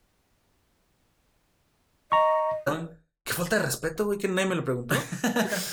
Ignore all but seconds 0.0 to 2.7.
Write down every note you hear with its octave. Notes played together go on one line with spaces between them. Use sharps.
D#5 A#5 C#6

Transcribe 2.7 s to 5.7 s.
falta? qué falta de respeto, güey, que nadie me lo preguntó.